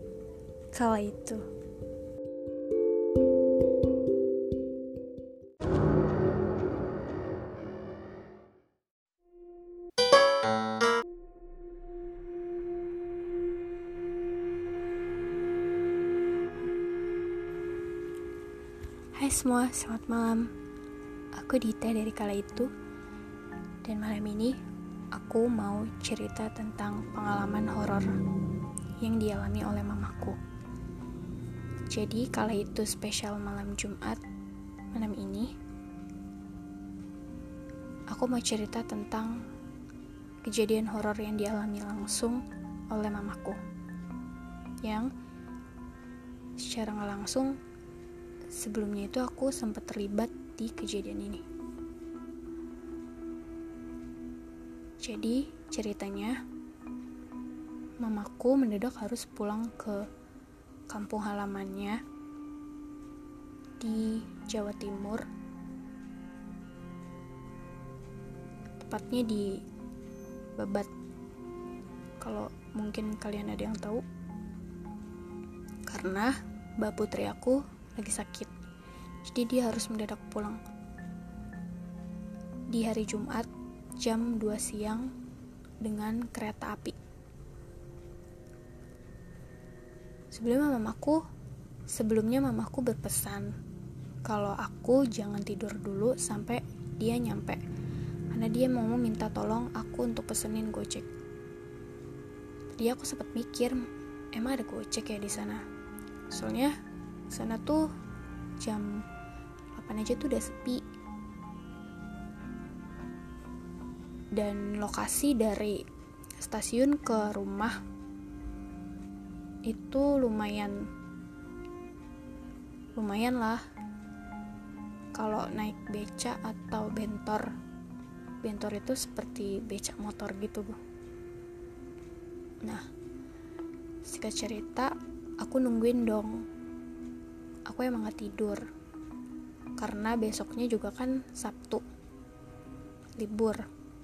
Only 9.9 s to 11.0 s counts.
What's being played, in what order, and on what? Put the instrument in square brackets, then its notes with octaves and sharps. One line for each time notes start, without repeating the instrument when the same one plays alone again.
[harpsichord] B4 G5
[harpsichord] E4 A4 G5 [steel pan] C#5
[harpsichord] A2
A#3 E4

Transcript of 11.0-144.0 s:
Semua, selamat malam. Aku Dita dari kala itu. Dan malam ini aku mau cerita tentang pengalaman horor yang dialami oleh mamaku. Jadi kala itu spesial malam Jumat malam ini aku mau cerita tentang kejadian horor yang dialami langsung oleh mamaku. Yang secara langsung sebelumnya itu aku sempat terlibat di kejadian ini. Jadi ceritanya, mamaku mendadak harus pulang ke kampung halamannya di Jawa Timur. Tepatnya di Babat. Kalau mungkin kalian ada yang tahu. Karena Mbak Putri aku lagi sakit. Jadi dia harus mendadak pulang. Di hari Jumat jam 2 siang dengan kereta api. Sebelumnya mamaku, sebelumnya mamaku berpesan kalau aku jangan tidur dulu sampai dia nyampe. Karena dia mau minta tolong aku untuk pesenin Gojek. Tadi aku sempat mikir, emang ada Gojek ya di sana? Soalnya sana tuh jam 8 aja tuh udah sepi. Dan lokasi dari stasiun ke rumah itu lumayan lumayan lah. Kalau naik beca atau bentor bentor itu seperti becak motor gitu bu. Nah singkat cerita aku nungguin dong aku emang gak tidur. Karena besoknya juga kan Sabtu libur.